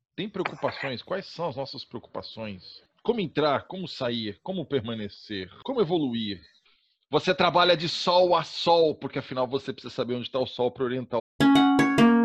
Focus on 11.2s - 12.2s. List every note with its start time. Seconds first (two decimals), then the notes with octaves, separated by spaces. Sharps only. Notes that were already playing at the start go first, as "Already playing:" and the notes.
11.40 C#4
11.55 F#5
11.79 C#5
11.98 A#3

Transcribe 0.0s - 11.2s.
Tem preocupações? Quais são as nossas preocupações? Como entrar? Como sair? Como permanecer? Como evoluir? Você trabalha de sol a sol, porque afinal você precisa saber onde está o sol para orientar